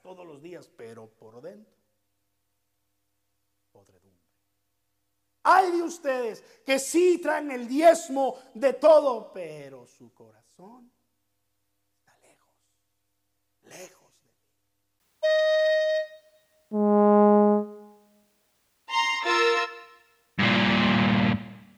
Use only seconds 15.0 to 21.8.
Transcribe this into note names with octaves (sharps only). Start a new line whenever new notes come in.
D#5
G#3
A#5 C6
F4 A#4 E6 A6
G2 A#2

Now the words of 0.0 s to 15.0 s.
todos los días, pero por dentro, podredumbre. Hay de ustedes que sí traen el diezmo de todo, pero su corazón lejos de mí.